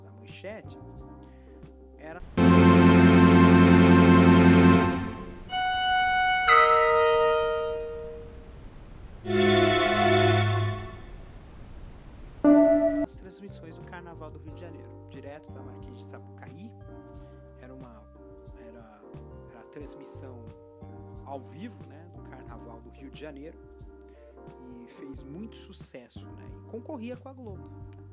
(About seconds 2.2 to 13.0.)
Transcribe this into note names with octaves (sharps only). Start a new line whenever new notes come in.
F#2 F3 A3 C4
F#5
A#4 D#5 D#6 E6 B6
G#2 F4 F#4 E5 C#6 A6
D4 E5